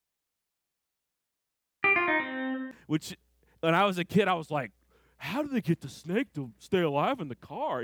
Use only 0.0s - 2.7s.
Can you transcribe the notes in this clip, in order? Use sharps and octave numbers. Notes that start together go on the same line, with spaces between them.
G4
F4
D#4
C4